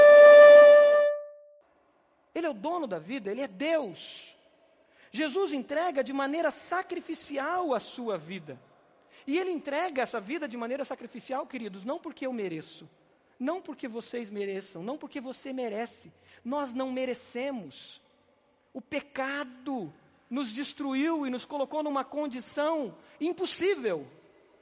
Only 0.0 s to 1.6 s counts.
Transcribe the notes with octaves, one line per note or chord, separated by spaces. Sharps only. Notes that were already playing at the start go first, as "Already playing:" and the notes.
Already playing: D5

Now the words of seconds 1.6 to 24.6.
Ele é o dono da vida, ele é Deus. Jesus entrega de maneira sacrificial a sua vida. E Ele entrega essa vida de maneira sacrificial, queridos, não porque eu mereço, não porque vocês mereçam, não porque você merece. Nós não merecemos. O pecado nos destruiu e nos colocou numa condição impossível.